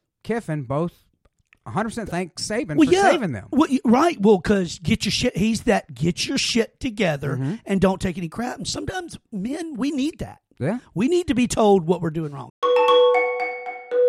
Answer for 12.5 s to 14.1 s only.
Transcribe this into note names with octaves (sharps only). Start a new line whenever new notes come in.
B4 C#6
A5
B4 C#6
F#5
F#5
F#5
B4